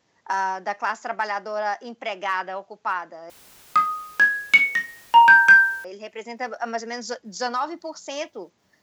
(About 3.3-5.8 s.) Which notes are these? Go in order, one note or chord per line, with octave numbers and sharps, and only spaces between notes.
D#6
G#6
C#7
A#6
A#5
G6
G6